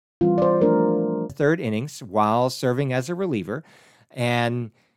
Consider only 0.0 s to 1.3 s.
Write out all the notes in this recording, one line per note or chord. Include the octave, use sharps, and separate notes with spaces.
E3 G3 C4 F4
D5
C5
F3 A3 D4 A#4